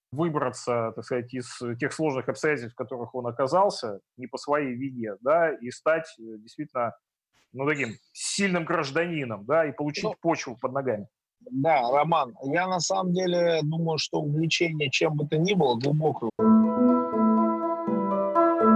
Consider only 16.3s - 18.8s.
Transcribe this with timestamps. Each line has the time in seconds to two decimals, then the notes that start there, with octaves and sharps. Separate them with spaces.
16.39 A3 E4
16.63 B4
16.76 B3
16.88 E4
17.12 A3 E4
17.37 E4
17.63 E4
17.87 G3 B4
18.11 D5
18.35 E4
18.60 A3 E5